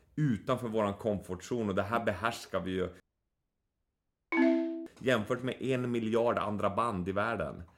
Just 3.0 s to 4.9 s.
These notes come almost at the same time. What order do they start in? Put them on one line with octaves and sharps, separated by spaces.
E4 C4 E5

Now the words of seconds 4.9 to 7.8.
Jämfört med en miljard andra band i världen